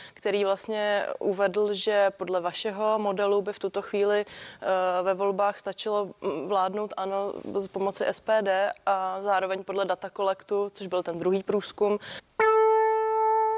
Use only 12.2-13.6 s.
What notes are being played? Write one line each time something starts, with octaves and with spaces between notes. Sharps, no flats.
A4